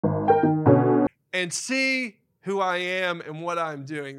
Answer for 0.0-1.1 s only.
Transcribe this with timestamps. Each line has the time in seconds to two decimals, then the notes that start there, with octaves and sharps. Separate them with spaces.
0.03 G#1
0.28 A#4 G5
0.43 D#3
0.66 B2 D3 C#4